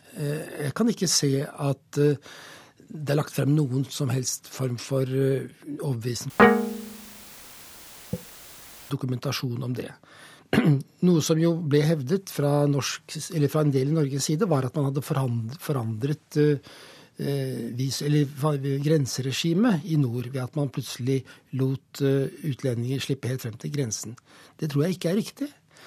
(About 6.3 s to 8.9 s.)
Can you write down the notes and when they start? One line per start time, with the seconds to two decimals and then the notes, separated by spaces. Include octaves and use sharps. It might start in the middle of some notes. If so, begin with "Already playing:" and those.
6.40 G#3 A#3 A#4 F#5